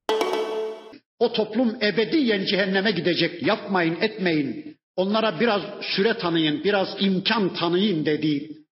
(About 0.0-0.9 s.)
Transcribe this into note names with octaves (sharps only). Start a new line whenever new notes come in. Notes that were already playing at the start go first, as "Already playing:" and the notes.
A3
F#3
A3